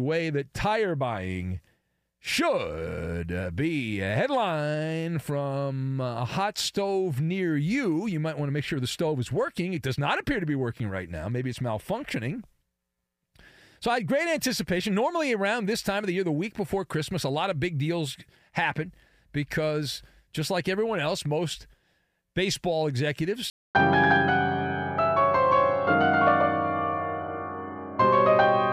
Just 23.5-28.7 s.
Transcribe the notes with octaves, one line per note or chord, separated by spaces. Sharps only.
F#2 C#3 E3 G3 G5 G6
G#5 G#6
G#6
G5 G6
F#5 F#6
E5 E6
C#5 C#6
C5 C6
C#5 C#6
F#2 D#3 G#3 F5 F6
F#5 F#6
F5 F6
C#6
D5 D6
D5 D6
B2 G3 C5 C6
C#5 C#6
D#5 D#6
G5 G6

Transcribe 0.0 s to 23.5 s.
way that tire buying should uh, be a headline from a hot stove near you. You might want to make sure the stove is working. It does not appear to be working right now. Maybe it's malfunctioning. So I had great anticipation. Normally, around this time of the year, the week before Christmas, a lot of big deals happen because just like everyone else, most baseball executives